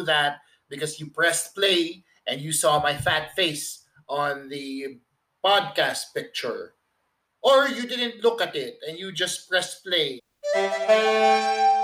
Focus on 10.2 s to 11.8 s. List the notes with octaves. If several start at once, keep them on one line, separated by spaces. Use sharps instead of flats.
D5
G3 E5
E5
A3 E5
G5
G5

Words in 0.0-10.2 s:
that because you pressed play and you saw my fat face on the podcast picture. Or you didn't look at it and you just pressed play